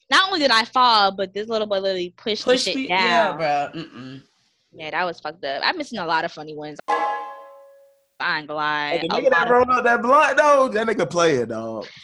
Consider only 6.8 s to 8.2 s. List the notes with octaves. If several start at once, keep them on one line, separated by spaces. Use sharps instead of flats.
C#5 E5 G#5 C6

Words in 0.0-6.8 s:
Not only did I fall, but this little boy literally pushed Push the shit me, down. yeah, bro. Mm-mm. Yeah, that was fucked up. I've missing a lot of funny ones.